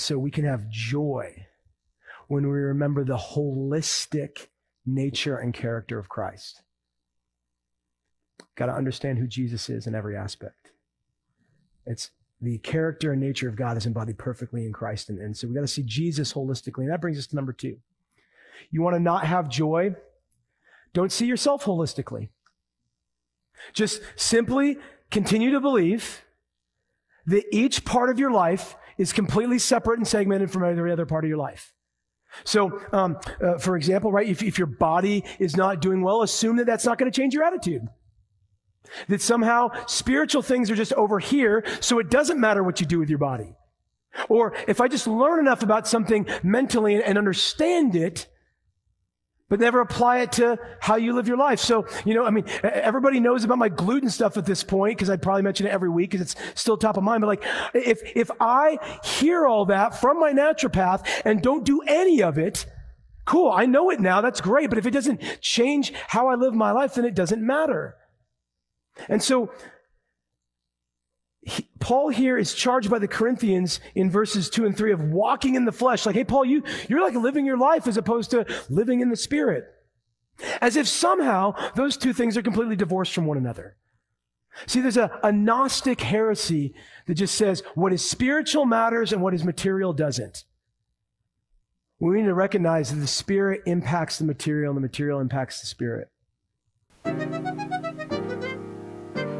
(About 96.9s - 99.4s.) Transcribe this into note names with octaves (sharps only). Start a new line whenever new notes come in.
C3 D#3 F#3 E5
D#5
E5
F#5
G#5
F#5
E5
D#5
G#2 F3 A#3 D#4 G4 D5
B4
B4
C5
D3 G3 A#3 D4 C5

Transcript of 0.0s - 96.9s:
so we can have joy when we remember the holistic nature and character of Christ. Got to understand who Jesus is in every aspect. It's the character and nature of God is embodied perfectly in Christ. And, and so we got to see Jesus holistically. And that brings us to number two. You want to not have joy? Don't see yourself holistically. Just simply continue to believe that each part of your life is completely separate and segmented from every other part of your life. So, um, uh, for example, right, if, if your body is not doing well, assume that that's not going to change your attitude. That somehow spiritual things are just over here, so it doesn't matter what you do with your body. Or if I just learn enough about something mentally and, and understand it, but never apply it to how you live your life. So, you know, I mean, everybody knows about my gluten stuff at this point because I'd probably mention it every week because it's still top of mind. But like, if, if I hear all that from my naturopath and don't do any of it, cool. I know it now. That's great. But if it doesn't change how I live my life, then it doesn't matter. And so he, Paul here is charged by the Corinthians in verses two and three of walking in the flesh. Like, hey, Paul, you, you're like living your life as opposed to living in the spirit. As if somehow those two things are completely divorced from one another. See, there's a, a Gnostic heresy that just says what is spiritual matters and what is material doesn't. We need to recognize that the spirit impacts the material and the material impacts the spirit.